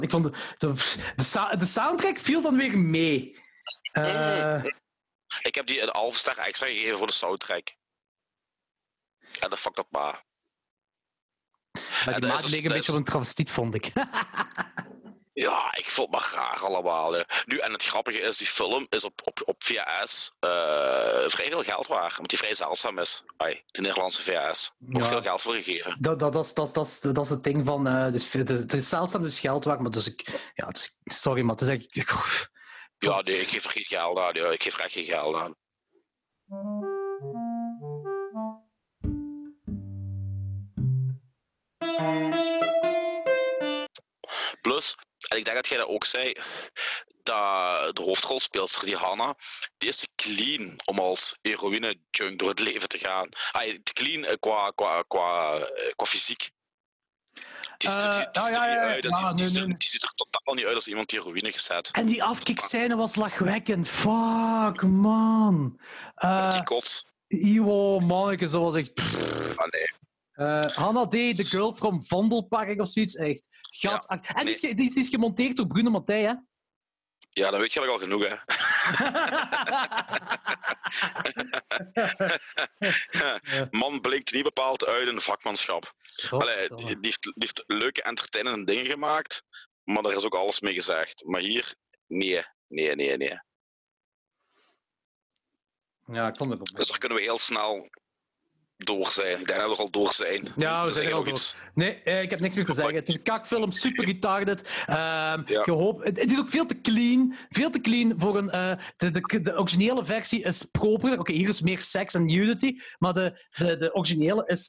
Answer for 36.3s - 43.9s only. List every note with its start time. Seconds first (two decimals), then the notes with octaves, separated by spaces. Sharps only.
36.51 G3
36.63 G#3
36.81 G4
37.21 C#3
37.33 A#3
37.78 D3
38.03 G4
38.33 A3
39.04 D4
39.67 G2
40.77 C3
41.81 E4
41.98 D#3
42.32 E4
42.61 E5
42.83 F4
43.26 C5
43.60 D4